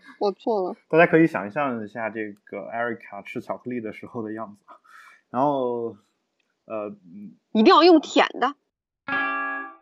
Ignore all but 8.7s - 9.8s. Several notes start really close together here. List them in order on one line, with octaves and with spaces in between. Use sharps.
C#4 G4 E4